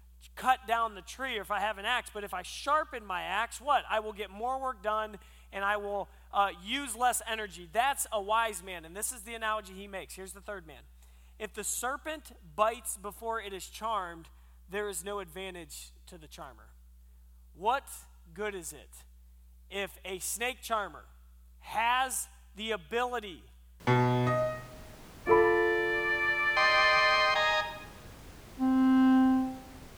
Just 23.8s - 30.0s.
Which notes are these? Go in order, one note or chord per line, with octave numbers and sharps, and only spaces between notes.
B2
D#5
F4 A4 D5 B5
D#5 G5 C6
D#5 G#5 A#5
C4